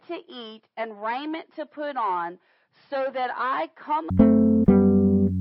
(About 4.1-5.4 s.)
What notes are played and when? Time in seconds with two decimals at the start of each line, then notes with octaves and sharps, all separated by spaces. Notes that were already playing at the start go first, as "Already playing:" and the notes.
Already playing: F#2
4.19 A3 C4
4.68 F#2 G3 B3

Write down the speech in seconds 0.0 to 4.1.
to eat and raiment to put on, so that I come